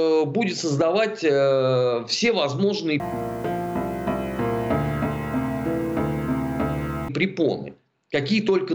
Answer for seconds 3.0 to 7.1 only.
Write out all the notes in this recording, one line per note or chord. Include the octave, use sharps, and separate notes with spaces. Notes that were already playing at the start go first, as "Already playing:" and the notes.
Already playing: C2 A#2 F3
A#2
F3
C2
C2
A#2
D2
D2
C3
E3
D2
C3
D2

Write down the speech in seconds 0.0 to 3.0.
будет создавать все возможные